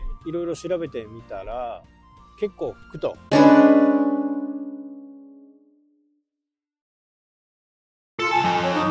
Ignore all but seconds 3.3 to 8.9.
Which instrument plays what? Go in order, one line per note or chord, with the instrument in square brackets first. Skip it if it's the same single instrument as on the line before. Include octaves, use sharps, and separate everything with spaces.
[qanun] G#3 C#4 D4 B4
[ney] F4 [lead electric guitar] A4
[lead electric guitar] C2 A5 [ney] G#5
[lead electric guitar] F2 [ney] G#5
[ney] C#5
D#4